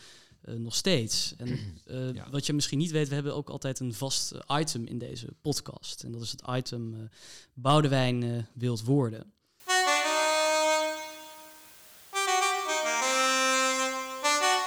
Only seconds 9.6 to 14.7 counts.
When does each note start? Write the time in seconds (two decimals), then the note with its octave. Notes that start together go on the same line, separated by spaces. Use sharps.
9.69 F#4
9.87 D4
10.04 D#4
12.15 G4
12.27 F#4
12.41 G4
12.67 D#4
12.85 A#3
13.01 C4
14.24 D4
14.42 F#4